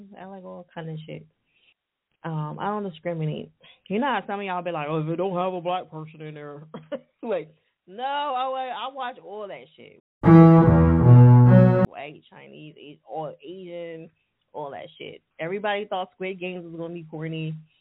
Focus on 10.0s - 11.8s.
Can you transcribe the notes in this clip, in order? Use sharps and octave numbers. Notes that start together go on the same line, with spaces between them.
E3
E2
B2
F#3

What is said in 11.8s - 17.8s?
White, Chinese, all Asian, all that shit. Everybody thought Squid Games was gonna be corny.